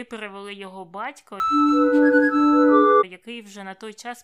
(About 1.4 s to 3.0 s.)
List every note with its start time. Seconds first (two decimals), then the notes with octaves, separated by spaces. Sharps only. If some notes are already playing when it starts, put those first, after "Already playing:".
Already playing: E6
1.51 D4
1.71 B4
1.91 D4
2.02 G#6
2.11 D4 F#6
2.21 G#6
2.31 D4 E6
2.52 B4
2.67 E6
2.72 G#4 D6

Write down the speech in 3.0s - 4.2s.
який вже на той час